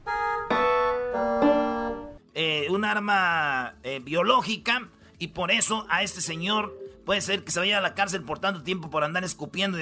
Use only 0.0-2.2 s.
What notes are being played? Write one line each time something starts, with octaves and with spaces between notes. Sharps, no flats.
G#4 A#4 G#5
B3 E5 A5 C#6
G3 A#3
D4